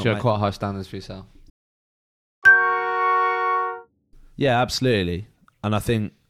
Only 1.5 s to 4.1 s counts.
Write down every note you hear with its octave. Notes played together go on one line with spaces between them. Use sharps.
F#4 A#4 C#6 G6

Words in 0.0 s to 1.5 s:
you have ma- quite high standards for yourself.